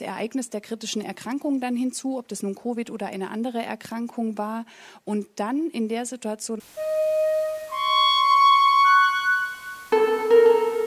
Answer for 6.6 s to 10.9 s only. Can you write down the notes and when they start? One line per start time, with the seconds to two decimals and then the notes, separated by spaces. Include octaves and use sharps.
6.77 D#5
7.71 C6 C#6
8.84 F#6
9.92 A4
10.30 A#4
10.46 A4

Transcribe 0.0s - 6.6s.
Ereignis der kritischen Erkrankung dann hinzu, ob das nun Covid oder eine andere Erkrankung war. Und dann in der Situation